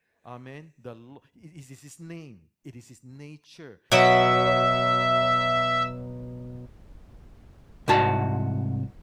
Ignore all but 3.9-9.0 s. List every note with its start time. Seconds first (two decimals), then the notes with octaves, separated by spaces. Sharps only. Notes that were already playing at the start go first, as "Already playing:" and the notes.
3.92 B2 F#3 E5
7.88 C2 G#2 F#4 A5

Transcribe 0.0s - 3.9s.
Amen. The Lord, it is His name. It is His nature.